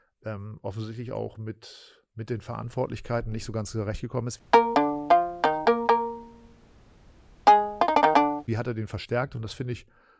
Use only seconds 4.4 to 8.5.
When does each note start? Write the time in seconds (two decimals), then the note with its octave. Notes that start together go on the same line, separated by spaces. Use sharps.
4.53 A#3 A#4
4.76 D3 D4
5.10 F3 F4
5.44 D#3 D#4
5.67 A#3 A#4
5.89 A#3 A#4
7.47 G#3 G#4
7.81 F4
7.88 D#4
7.96 D4
8.03 D#3 D#4
8.15 D3 D4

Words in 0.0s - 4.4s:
ähm, offensichtlich auch mit, mit den Verantwortlichkeiten nicht so ganz zurechtgekommen ist,